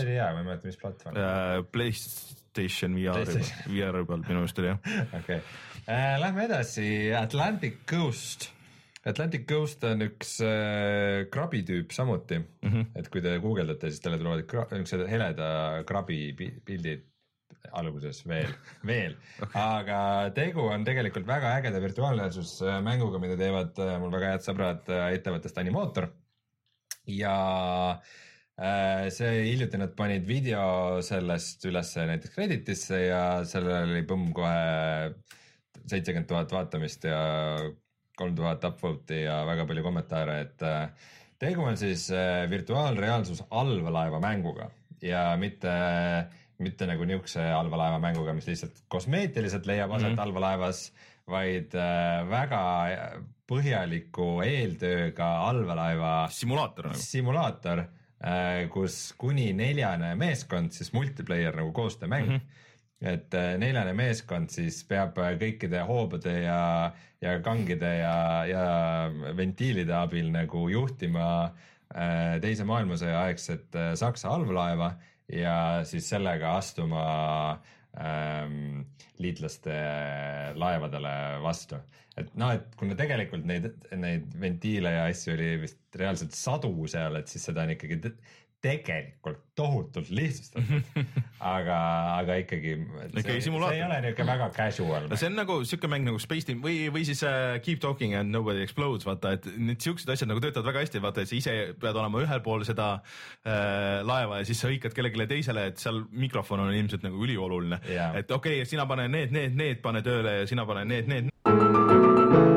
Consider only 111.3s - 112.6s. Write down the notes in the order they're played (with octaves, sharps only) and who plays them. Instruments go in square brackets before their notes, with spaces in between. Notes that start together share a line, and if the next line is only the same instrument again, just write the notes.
[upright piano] A2 G#3 E6
E6
D6
B2 F#3 A3 E6
D6
E6
C#3 E3 A3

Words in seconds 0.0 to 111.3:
see oli hea, ma ei mäleta, mis platvorm uh,. PlayStation VR, VR peal minu meelest oli jah. okei uh,, lähme edasi, Atlantic Coast. Atlantic Coast on üks äh, krabitüüp samuti mm, -hmm. et kui te guugeldate, siis teile tulevad niisugused heleda krabi pildid alguses veel, veel, aga tegu on tegelikult väga ägeda virtuaalreaalsusmänguga, mida teevad äh, mul väga head sõbrad äh, ettevõttest Animotor. ja äh, see hiljuti nad panid video sellest üles näiteks Redditisse ja sellel oli põmm kohe seitsekümmend tuhat vaatamist ja kolm tuhat upvote'i ja väga palju kommentaare, et tegu on siis virtuaalreaalsus allveelaeva mänguga ja mitte mitte nagu niisuguse allveelaeva mänguga, mis lihtsalt kosmeetiliselt leiab aset mm -hmm. allveelaevas, vaid äh, väga põhjaliku eeltööga allveelaeva simulaator nagu. simulaator kus kuni neljane meeskond, siis multiplayer nagu koostöömäng mm. -hmm et äh, neljane meeskond siis peab äh, kõikide hoobude ja, ja kangide ja, ja ventiilide abil nagu juhtima äh, teise maailmasõja aegset Saksa allveelaeva ja siis sellega astuma ähm, liitlaste laevadele vastu. et noh, et kuna tegelikult neid, neid ventiile ja asju oli vist reaalselt sadu seal, et siis seda on ikkagi tegelikult tohutult lihtsustatud aga, aga ikkagi. simulaator. see ei ole niisugune väga casual. see on nagu siuke mäng nagu Space Team või, või siis uh, Keep Talking and Nobody Explodes, vaata, et need siuksed asjad nagu töötavad väga hästi, vaata, et sa ise pead olema ühel pool seda uh, laeva ja siis sa hõikad kellelegi teisele, et seal mikrofon on ilmselt nagu ülioluline yeah.. et okei okay,, sina pane need, need, need pane tööle ja sina pane need, need,